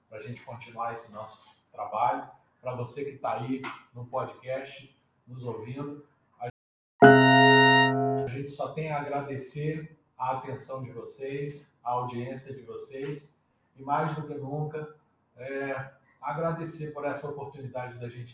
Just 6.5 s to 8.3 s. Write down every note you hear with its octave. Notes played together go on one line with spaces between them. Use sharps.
C3 G#4 F5 A#5 F#6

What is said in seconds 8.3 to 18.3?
gente só tem a agradecer a atenção de vocês, a audiência de vocês e mais do que nunca, é, agradecer por essa oportunidade da gente